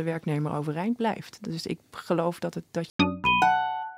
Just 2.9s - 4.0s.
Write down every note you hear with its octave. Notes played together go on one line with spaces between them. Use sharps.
F#2 D4 D#6
B1 B5 D#7 G7
F#5 A5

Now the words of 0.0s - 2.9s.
werknemer overeind blijft. Dus ik geloof dat, het, dat